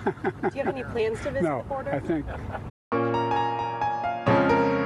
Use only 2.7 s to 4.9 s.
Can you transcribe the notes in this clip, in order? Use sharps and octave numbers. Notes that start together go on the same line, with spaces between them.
A#2 A#3 C#4 C#6
A#5
G#5
A#5
A#5
G#5
F5
F2 C#3 F3 G#3 C#4 C#5
A#4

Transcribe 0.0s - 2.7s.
you have any plans to visit no, the border? I think.